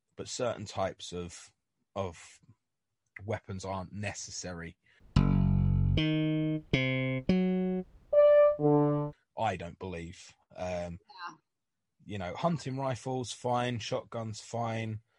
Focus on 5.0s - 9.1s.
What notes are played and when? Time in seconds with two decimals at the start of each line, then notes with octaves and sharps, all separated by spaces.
5.16 F#1
5.97 D#3
6.73 C3
7.29 F#3
8.13 D5
8.60 D3